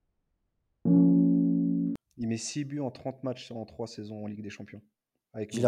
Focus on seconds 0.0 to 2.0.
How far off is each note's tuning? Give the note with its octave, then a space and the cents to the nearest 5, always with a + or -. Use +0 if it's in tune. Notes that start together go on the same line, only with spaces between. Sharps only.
F3 +0 A#3 -20 C#4 +15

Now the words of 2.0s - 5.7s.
Il met 6 buts en 30 matchs en 3 saisons en Ligue des Champions. Avec